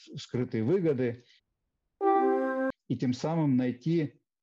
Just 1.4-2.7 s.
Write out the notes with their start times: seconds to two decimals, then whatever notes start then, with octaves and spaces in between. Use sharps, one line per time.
2.01 E4 G4
2.17 C4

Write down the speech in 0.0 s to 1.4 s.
скрытые выгоды,